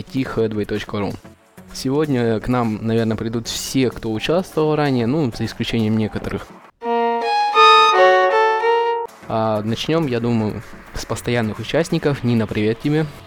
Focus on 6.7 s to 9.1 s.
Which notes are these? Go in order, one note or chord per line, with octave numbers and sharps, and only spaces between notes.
A#3
G#5
A4 D#6
F#4 C#5
A4
A#4